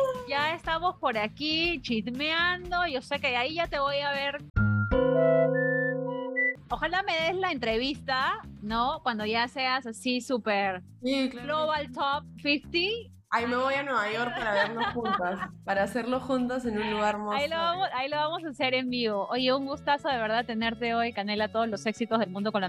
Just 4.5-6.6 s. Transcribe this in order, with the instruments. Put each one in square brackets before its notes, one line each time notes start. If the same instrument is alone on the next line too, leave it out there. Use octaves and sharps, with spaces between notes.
[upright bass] G#2 [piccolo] F6
[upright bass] D#3 [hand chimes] C4 B4 C5 [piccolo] B5
[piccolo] E5
A6
B5
B6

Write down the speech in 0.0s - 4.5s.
ya estamos por aquí chismeando. Yo sé que ahí ya te voy a ver.